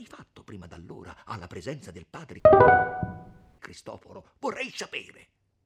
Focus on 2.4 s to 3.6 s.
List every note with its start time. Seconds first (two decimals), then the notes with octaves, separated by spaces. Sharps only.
2.45 D#5
2.53 G4
2.60 B4
2.68 F#5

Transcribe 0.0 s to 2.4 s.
fatto prima d'allora alla presenza del padre